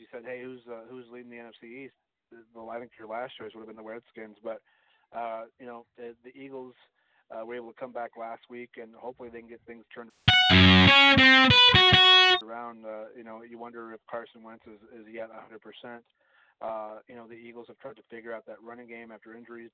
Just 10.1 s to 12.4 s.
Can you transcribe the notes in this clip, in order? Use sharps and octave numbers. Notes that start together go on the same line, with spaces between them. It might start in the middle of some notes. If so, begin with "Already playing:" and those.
F#5
F#2
C#4
C4
B4
F#4
F#4